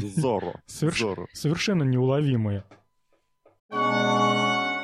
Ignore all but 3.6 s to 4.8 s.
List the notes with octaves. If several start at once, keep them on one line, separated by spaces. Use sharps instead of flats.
B2 G#3 C#4 D4 F#5 C#6